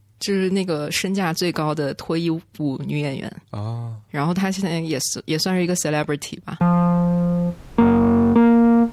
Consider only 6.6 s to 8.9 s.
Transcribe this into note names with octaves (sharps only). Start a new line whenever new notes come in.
F3
F#1 A#3
A#3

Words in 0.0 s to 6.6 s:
就是那个身价最高的脱衣舞女演员。啊？然后她现在也是也算是一个 celebrity 吧。